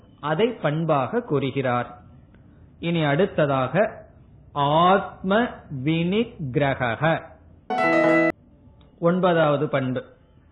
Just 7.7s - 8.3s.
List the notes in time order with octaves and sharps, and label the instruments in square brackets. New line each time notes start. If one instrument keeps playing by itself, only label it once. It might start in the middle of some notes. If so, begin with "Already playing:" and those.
Already playing: [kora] A3 B3 [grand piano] F#5
[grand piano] E5
[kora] E3
[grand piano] D#5
[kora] E3
[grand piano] E5